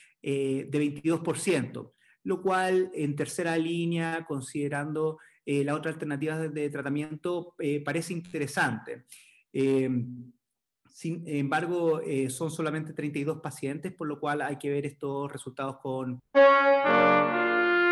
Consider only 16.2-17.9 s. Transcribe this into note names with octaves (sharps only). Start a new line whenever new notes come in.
C#4
C#3 F#3 A#3 D4
F4